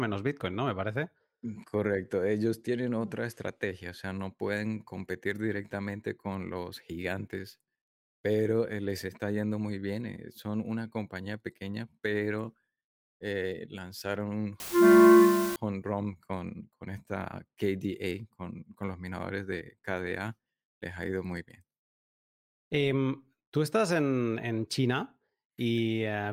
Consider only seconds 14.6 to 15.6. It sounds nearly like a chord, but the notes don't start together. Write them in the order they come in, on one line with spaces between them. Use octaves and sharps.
F4 G3 A3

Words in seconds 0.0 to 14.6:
menos Bitcoin, ¿no? Me parece. Mm, Correcto, ellos tienen otra estrategia, o sea, no pueden competir directamente con los gigantes, pero eh, les está yendo muy bien. eh, Son una compañía pequeña, pero eh, lanzaron un